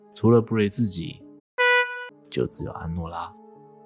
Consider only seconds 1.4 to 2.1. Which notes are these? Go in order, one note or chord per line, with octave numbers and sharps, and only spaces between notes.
B4